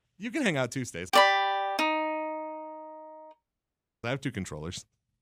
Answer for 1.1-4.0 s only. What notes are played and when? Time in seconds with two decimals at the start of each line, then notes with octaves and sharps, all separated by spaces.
1.13 G4 D5 B5
1.79 D#4